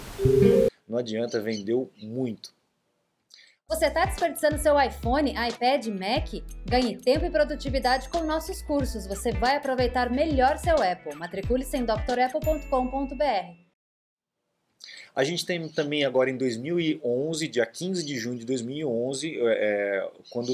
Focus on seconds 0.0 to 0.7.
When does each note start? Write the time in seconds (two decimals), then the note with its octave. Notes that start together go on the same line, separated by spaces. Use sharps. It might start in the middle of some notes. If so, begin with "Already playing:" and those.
0.18 G4
0.24 C3 G#4
0.33 G4
0.42 G3 A#4
0.45 A#3
0.51 C5